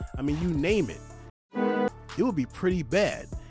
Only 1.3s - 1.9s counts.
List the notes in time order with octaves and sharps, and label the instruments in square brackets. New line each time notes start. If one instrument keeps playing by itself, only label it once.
[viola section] D#3 G#3 B3 B4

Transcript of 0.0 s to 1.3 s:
I mean, you name it.